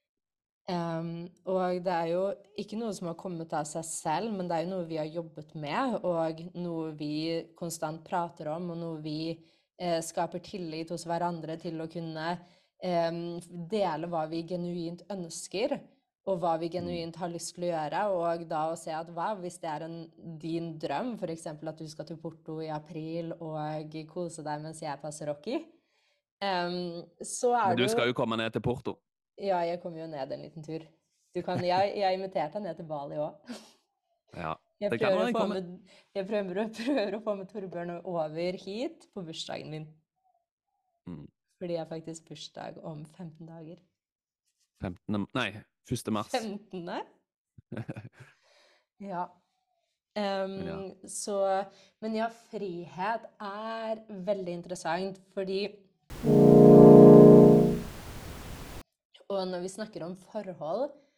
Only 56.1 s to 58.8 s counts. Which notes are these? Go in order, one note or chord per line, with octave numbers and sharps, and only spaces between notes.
D3 F3 G#3 A#3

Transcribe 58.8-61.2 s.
Og når vi snakker om forhold